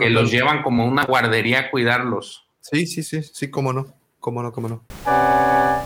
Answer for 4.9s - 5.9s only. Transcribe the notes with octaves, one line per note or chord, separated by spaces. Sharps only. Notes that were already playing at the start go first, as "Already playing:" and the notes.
C3 C#4 B4 D5 F#5 G#5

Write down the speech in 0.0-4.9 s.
Que los llevan como una guardería a cuidarlos. Sí, sí, sí, sí, cómo no, cómo no, cómo no.